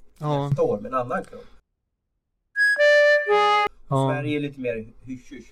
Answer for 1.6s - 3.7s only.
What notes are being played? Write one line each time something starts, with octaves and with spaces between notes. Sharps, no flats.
G#6
D5
G#4